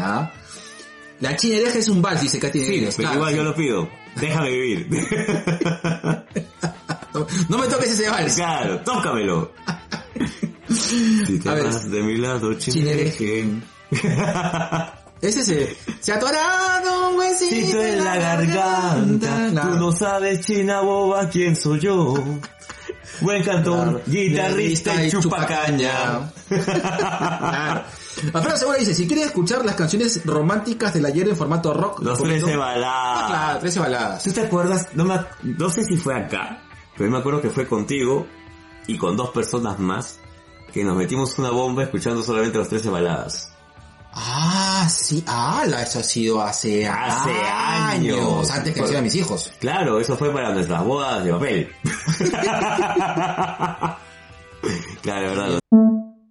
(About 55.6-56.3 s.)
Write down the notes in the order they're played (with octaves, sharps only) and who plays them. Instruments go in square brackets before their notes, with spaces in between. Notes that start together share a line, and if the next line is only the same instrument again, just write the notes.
[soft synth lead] A3